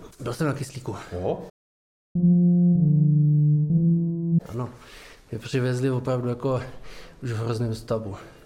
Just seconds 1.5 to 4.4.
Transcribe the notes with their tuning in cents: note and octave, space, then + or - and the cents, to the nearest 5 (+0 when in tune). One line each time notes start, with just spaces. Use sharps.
F3 +10
D3 +25
E3 +35